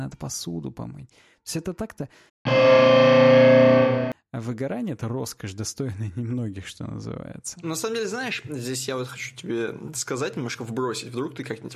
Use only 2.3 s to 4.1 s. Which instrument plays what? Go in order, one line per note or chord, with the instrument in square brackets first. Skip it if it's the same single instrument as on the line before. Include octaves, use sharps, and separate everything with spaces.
[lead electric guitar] B2 C5